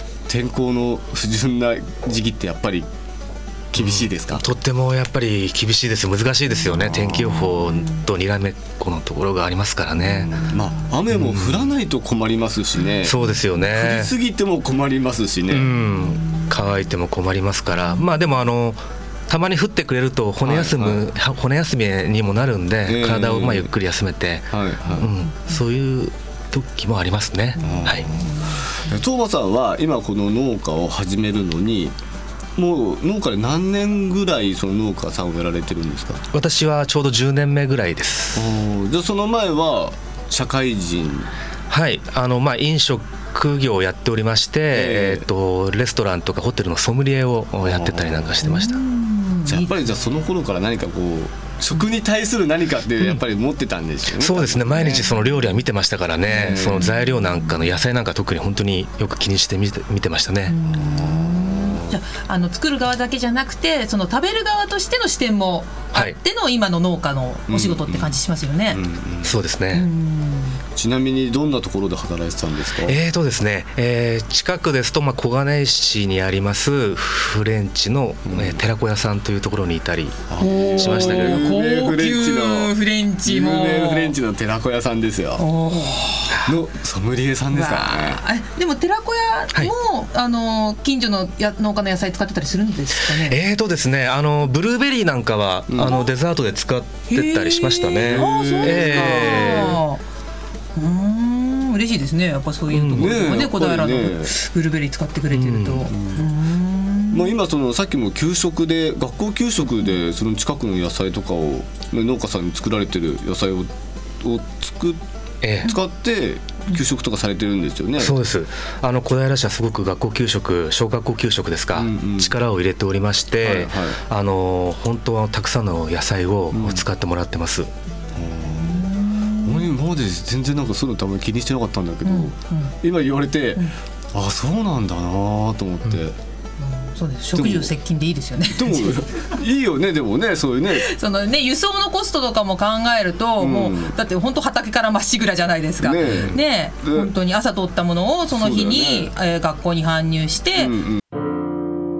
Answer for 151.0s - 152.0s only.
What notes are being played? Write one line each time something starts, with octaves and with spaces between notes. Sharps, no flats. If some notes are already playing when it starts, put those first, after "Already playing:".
F2 D3 F3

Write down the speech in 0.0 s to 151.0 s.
天候の不順な時期ってやっぱり厳しいですか、とってもやっぱり厳しいです。難しいですよね。天気予報とにらめっこのところがありますからね、まあ雨も降らないと困りますしね、そうですよ降ねりすぎても困りますしね、うん。乾いても困りますから。まあでもあのたまに降ってくれると骨休む、は骨休みにもなるんで、ええ体をまあゆっくり休めて、はいはい。うん、そういう時もありますね、はい、トーマさんは今この農家を始めるのにもう農家で何年ぐらいその農家さんをやられてるんですか？私はちょうど10年目ぐらいです。じゃあその前は社会人。はい。あのまあ飲食業をやっておりまして、えええーとレストランとかホテルのソムリエをやってたりなんかしてましたじゃあやっぱりじゃあその頃から何かこう食に対する何かってやっぱり持ってたんですよね、そうですね。毎日その料理は見てましたからね、うん。その材料なんかの野菜なんか特に本当によく気にして見て見てましたね、じゃああの作る側だけじゃなくてその食べる側としての視点もあっての今の農家のお仕事って感じしますよね。そうですね、ちなみにどんなところで働いてたんですか？えーとですね、えー近くですと、まあ、小金井市にありますフレンチの、えー寺子屋さんというところにいたりしましたけれども。有名フレンチのフレンチ有も名フレンチの寺子屋さんですよ。のソムリエさんですからえでも寺子屋も、あの近所のや農家の野菜使ってたりするんですかね？えーとですねあのブルーベリーなんかは、あのデザートで使ってたりしましたね。ああそうですか。えうーん嬉しいですね。やっぱそういうところでもね,、うんね小平のブルーベリー使ってくれてると。まあ、今そのさっきも給食で学校給食でその近くの野菜とかをね農家さんに作られてる野菜をを作っええ。使って給食とかされてるんですよね。そうです。あの小平市はすごく学校給食小学校給食ですか、うんうん。力を入れておりまして、はいはい。あの本当はたくさんの野菜を使ってもらってます、俺今まで全然なんかそういうの多分気にしてなかったんだけど、今言われて、あそうなんだなと思って、そうです。食住接近でいいですよね。でもいいよねでもねそういうね。そのね輸送のコストとかも考えると、うん。もうだって本当畑からまっしぐらじゃないですか。ねね本当に朝取ったものをその日に、そうえー学校に搬入して、うんうん。